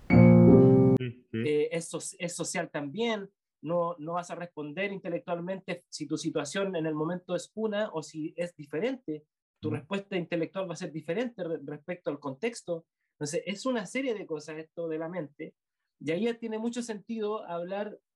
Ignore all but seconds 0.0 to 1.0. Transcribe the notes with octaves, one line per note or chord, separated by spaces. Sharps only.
A#2 F3 C#7
C3 G3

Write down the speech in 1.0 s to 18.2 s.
eh, es, es, social también, no, no vas a responder intelectualmente si tu situación en el momento es una o si es diferente, tu respuesta intelectual va a ser diferente respecto al contexto. Entonces, es una serie de cosas esto de la mente, y ahí ya tiene mucho sentido hablar